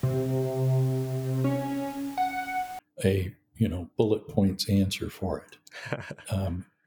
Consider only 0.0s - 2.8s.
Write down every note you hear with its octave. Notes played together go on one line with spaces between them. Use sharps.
C3
C#4
F#5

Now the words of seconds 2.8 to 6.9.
a you know bullet points answer for it. Um,